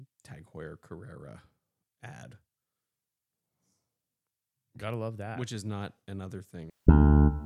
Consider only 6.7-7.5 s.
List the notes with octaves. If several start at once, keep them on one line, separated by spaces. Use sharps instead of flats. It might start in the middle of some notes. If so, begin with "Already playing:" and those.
D2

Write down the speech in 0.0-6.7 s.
Tag Heuer Carrera ad, Gotta love that. which is not another thing.